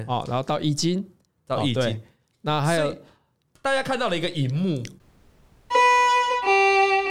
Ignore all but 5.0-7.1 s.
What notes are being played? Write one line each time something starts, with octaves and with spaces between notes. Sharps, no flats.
B4
G4